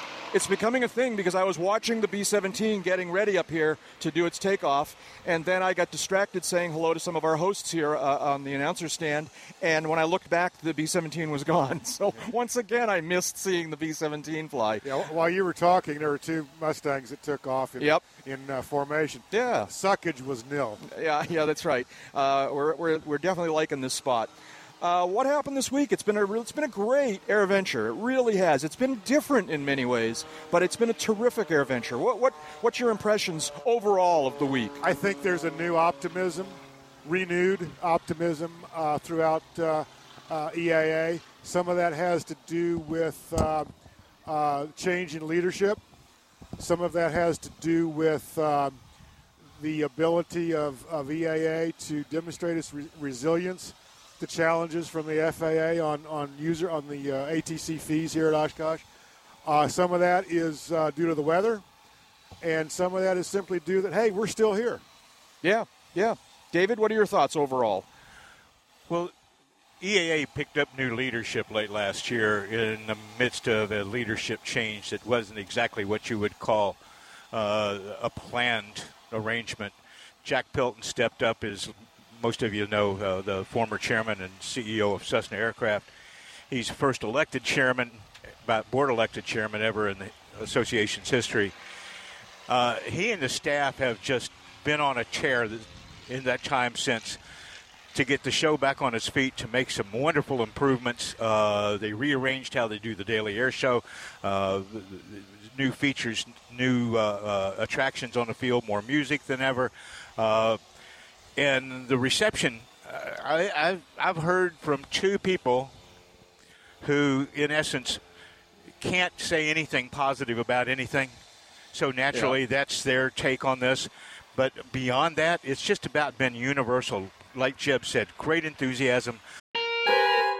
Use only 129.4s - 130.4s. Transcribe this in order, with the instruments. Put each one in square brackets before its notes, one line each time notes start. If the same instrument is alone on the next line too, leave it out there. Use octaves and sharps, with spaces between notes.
[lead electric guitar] A#4
[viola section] G4 B4 C5 [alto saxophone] G#5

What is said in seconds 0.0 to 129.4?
It's becoming a thing because I was watching the B 17 getting ready up here to do its takeoff, and then I got distracted saying hello to some of our hosts here uh, on the announcer stand. And when I looked back, the B 17 was gone. So once again, I missed seeing the B 17 fly. yeah, while you were talking, there were two Mustangs that took off in, Yep. in uh, formation. Yeah. Suckage was nil. Yeah, yeah, that's right. Uh, we're, we're, we're definitely liking this spot. Uh, what happened this week? It's been a it's been a great air venture. It really has. It's been different in many ways, but it's been a terrific air venture. What what what's your impressions overall of the week? I think there's a new optimism, renewed optimism uh, throughout uh, uh, EAA. Some of that has to do with uh, uh, change in leadership. Some of that has to do with the ability of, of EAA to demonstrate its re- resilience to challenges from the FAA on, on user on the uh, ATC fees here at Oshkosh. Uh, some of that is uh, due to the weather, and some of that is simply due that hey, we're still here. Yeah, yeah. David, what are your thoughts overall? Well, EAA picked up new leadership late last year in the midst of a leadership change that wasn't exactly what you would call uh, a planned arrangement. Jack Pelton stepped up as most of you know, uh, the former chairman and CEO of Cessna Aircraft. He's first elected chairman, board elected chairman ever in the association's history. Uh, he and the staff have just been on a tear in that time since to get the show back on its feet, to make some wonderful improvements. Uh, they rearranged how they do the daily air show, uh, new features, new uh, uh, attractions on the field, more music than ever. And the reception, uh, I, have I've heard from two people who, in essence, can't say anything positive about anything. So naturally, yeah. that's their take on this. But beyond that, it's just about been universal. Like Jeb said, great enthusiasm,